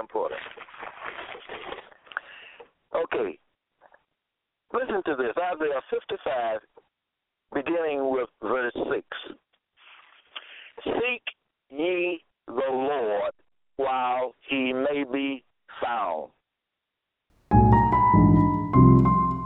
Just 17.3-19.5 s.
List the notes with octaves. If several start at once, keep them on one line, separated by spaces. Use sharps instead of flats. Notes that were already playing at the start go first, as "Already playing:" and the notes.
B1 A2 F#3 G#5
A#5
B5
A#1 G#2 E3
C2 C3 F3 C6
C6